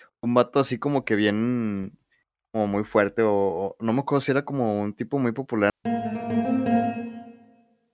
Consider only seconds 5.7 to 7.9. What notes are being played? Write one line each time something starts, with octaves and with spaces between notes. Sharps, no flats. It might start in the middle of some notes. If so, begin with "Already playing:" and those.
A#3
A3
A#3
A#3
C4
A#3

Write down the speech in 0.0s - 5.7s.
Un vato así como que bien, como muy fuerte, o, o no me acuerdo si era como un tipo muy popular